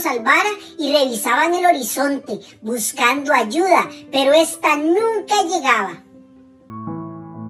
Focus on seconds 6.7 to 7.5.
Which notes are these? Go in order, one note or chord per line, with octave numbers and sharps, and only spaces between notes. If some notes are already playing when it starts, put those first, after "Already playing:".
Already playing: A2 C#6
E3
A2